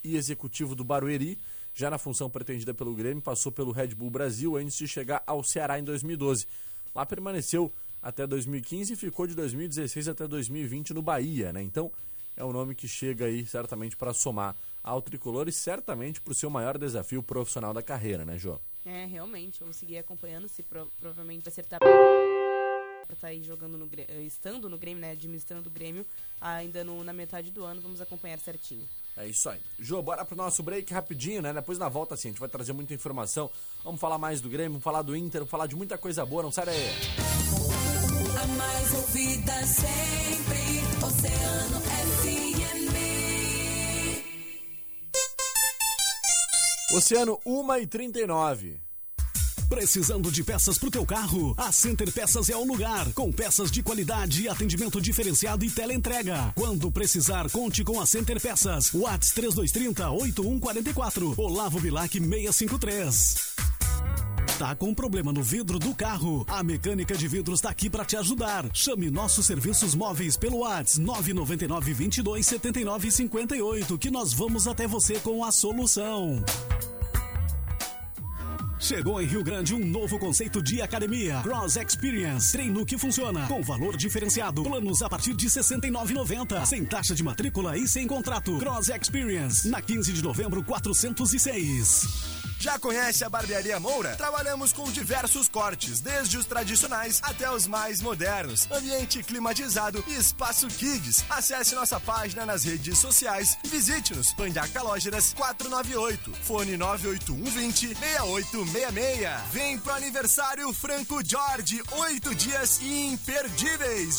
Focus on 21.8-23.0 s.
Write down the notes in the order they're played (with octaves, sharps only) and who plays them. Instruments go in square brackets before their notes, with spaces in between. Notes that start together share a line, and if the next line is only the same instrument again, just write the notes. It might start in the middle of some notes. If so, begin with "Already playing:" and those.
[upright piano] G4 C5